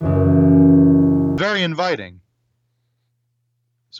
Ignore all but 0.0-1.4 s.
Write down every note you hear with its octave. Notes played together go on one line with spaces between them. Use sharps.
C#2 F#2 E3